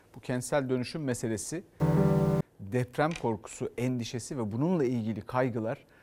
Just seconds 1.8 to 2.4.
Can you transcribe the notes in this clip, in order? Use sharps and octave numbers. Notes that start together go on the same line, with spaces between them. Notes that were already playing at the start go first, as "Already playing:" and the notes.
Already playing: E2 D3 G3 B3
G3